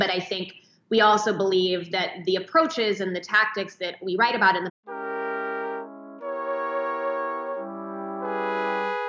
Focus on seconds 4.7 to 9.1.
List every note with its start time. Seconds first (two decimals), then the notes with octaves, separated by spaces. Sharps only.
4.87 G#3 C#4 E4 G4 A#4
6.21 B3 E4 G4 A#4 C#5
7.56 G3 C#4 E4 G4
8.23 G#4 B4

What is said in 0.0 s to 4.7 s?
But I think we also believe that the approaches and the tactics that we write about in the